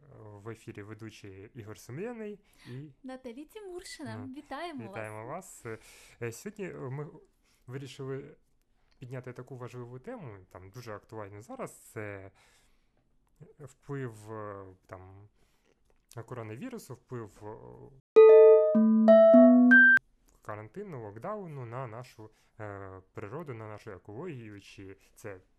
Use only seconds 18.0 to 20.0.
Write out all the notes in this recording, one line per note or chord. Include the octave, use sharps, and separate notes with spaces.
A4
D#5
A3
E5
B3
G6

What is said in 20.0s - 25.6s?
карантину, локдауну на нашу е, природу, на нашу екологію, чи це